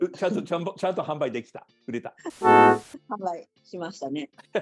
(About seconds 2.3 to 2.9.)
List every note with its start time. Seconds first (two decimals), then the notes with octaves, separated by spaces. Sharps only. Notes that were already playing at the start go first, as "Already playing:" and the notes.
2.42 A2 G#3 B3 D#4 F#4 A4